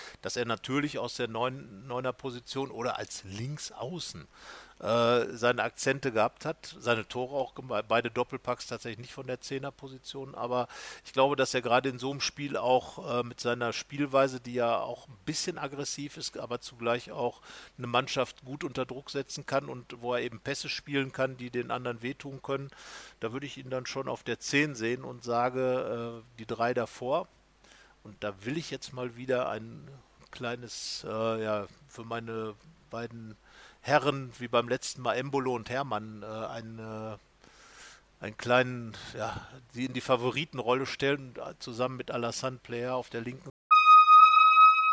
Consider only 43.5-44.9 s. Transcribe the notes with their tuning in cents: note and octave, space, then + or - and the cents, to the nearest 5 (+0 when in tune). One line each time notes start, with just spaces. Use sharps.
D#6 +5
D#6 +35